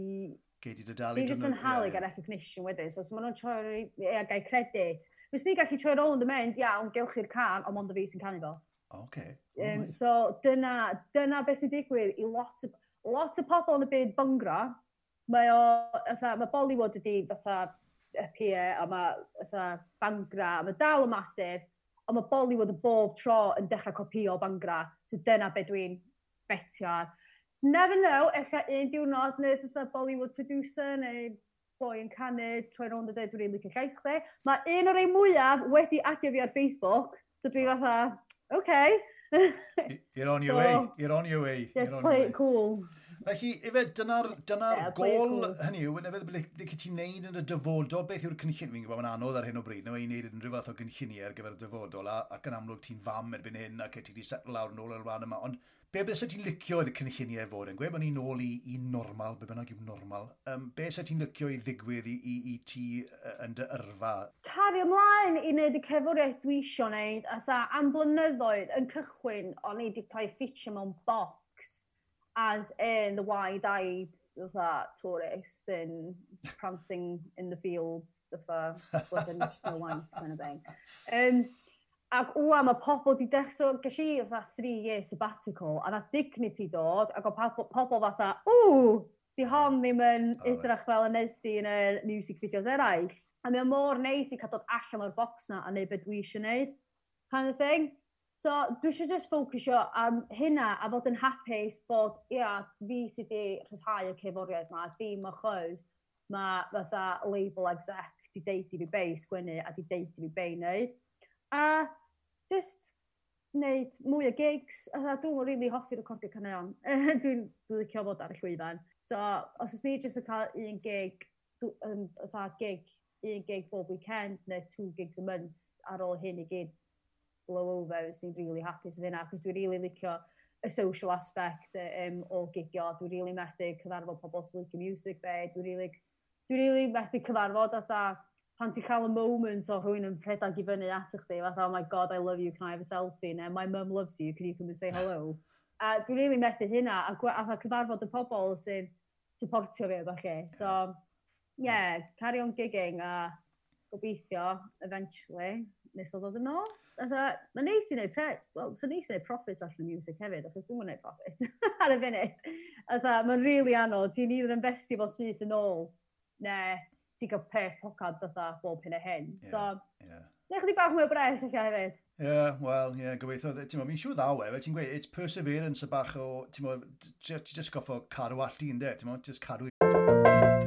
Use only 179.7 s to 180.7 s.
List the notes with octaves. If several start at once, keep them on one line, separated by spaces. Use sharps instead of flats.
F3 A4 C5
A4 C5
A#2 A#4 D5
C5 E5
A#1
C5 E5